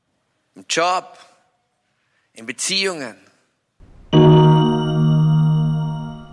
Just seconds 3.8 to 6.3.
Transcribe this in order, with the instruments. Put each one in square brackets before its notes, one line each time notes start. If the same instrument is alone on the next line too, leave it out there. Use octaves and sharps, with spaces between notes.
[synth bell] D#3 A#3 F#7 [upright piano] D#4 F#4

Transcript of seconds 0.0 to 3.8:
im Job, in Beziehungen.